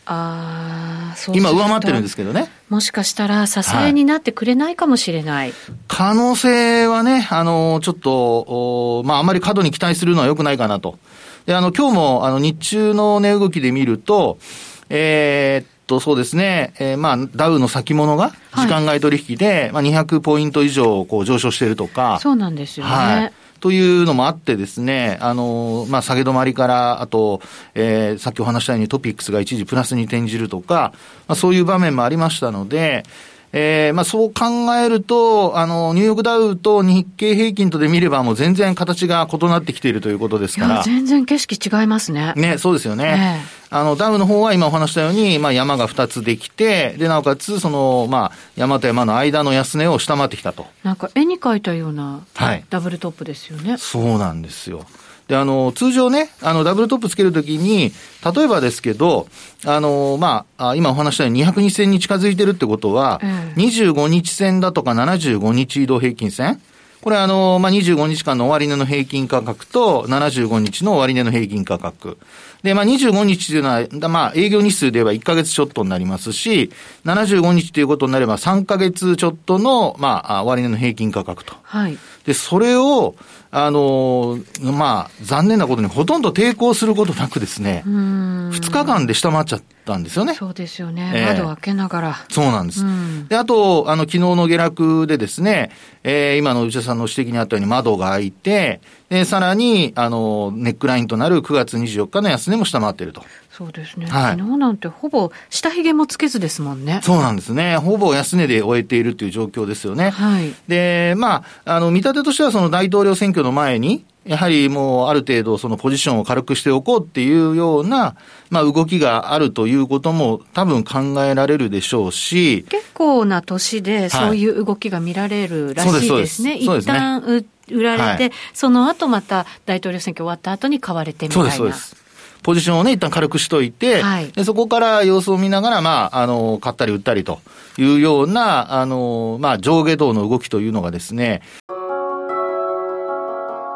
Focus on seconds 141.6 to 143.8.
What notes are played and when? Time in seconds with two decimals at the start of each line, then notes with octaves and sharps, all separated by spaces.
141.69 F#3 D5
141.89 C#4
142.09 C#4
142.29 F#3 E5
142.48 E4
142.68 F#3
142.89 E4
143.08 C#4
143.28 A#3
143.48 A#3